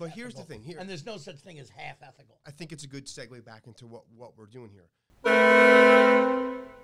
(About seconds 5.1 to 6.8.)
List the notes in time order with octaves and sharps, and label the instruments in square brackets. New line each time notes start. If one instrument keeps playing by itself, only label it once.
[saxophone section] A3 A#4 [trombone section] C4 [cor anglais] B4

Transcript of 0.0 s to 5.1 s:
But here's the thing, here- and there's no such thing as half ethical. I think it's a good segue back into what, what we're doing here.